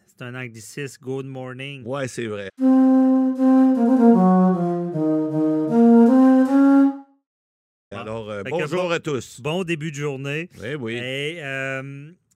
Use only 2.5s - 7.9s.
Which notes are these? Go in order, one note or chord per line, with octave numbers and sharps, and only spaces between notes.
C4
C4
A#3
C4
A#3
F#3
F3
D#3
D#3
A#3
C4
C#4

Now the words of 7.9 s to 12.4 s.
Bon. Alors, euh, bonjour bon- à tous. Bon début de journée. Oui, oui. Et euh,